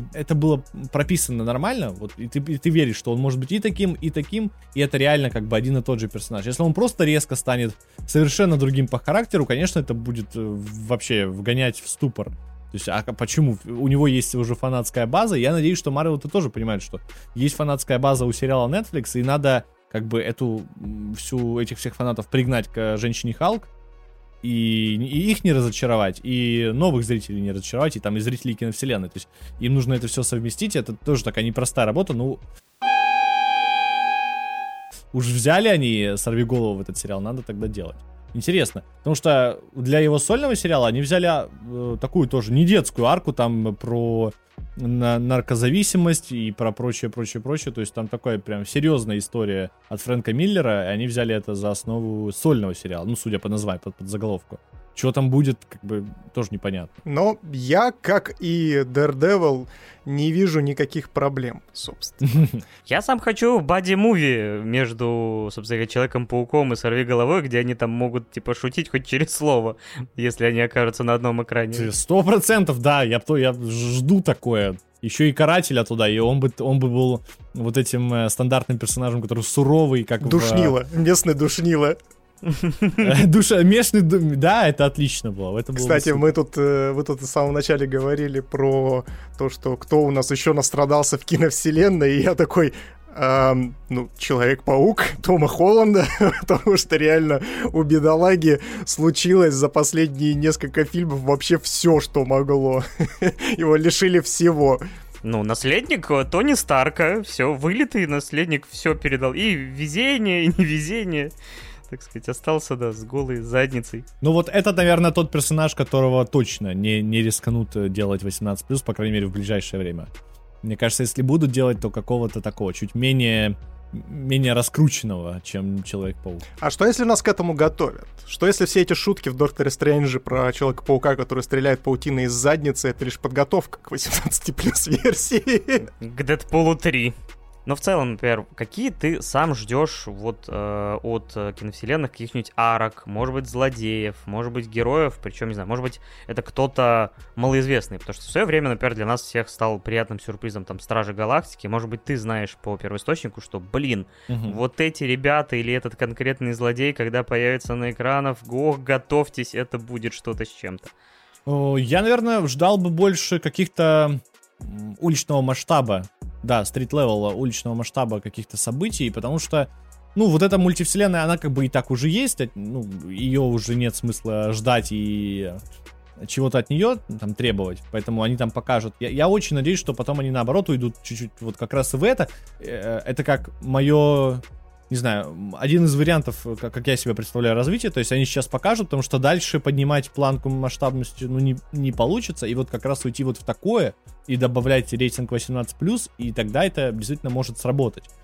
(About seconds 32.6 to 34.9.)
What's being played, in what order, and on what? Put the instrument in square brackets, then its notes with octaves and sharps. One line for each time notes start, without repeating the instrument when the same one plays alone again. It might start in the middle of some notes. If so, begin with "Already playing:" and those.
[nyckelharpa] G5 G#5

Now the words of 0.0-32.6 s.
Это было прописано нормально, вот, и ты, и ты веришь, что он может быть и таким, и таким, и это реально как бы один и тот же персонаж. Если он просто резко станет совершенно другим по характеру, конечно, это будет э, вообще вгонять в ступор. То есть, а почему? У него есть уже фанатская база. Я надеюсь, что Марвел это тоже понимает, что есть фанатская база у сериала Netflix, и надо как бы эту всю этих всех фанатов пригнать к женщине Халк, и, и их не разочаровать, и новых зрителей не разочаровать, и там и зрителей киновселенной. То есть им нужно это все совместить, это тоже такая непростая работа, ну